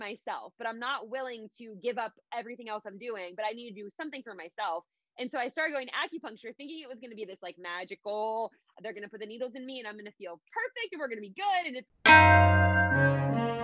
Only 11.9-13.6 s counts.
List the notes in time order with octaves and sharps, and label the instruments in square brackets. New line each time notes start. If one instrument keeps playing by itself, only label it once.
[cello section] F#2 F5 [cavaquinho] D#4 C5 E5 [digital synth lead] G6
[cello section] C#3 C#4
A#3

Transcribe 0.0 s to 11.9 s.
myself, but I'm not willing to give up everything else I'm doing, but I need to do something for myself. And so I started going to acupuncture thinking it was going to be this like magical, they're going to put the needles in me and I'm going to feel perfect and we're going to be good and it's